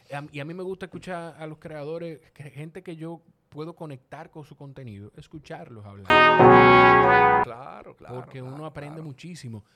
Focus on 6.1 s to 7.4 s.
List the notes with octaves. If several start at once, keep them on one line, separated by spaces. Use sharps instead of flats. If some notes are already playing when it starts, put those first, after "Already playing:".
Already playing: E1 E2 B2 D#4
C#2 B2 F#3 B3 C#4
B3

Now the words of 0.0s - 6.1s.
y a mí me gusta escuchar a los creadores, gente que yo puedo conectar con su contenido, escucharlos hablar.